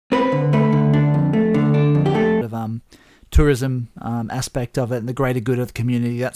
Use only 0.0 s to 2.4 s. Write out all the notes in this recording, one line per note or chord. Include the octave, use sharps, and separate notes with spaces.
C4 B4
D3
A3 B4
D3
D4
F2
A3
D3
D4
F2
G4
A3 A4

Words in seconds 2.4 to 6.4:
of um, tourism um, aspect of it and the greater good of the community, that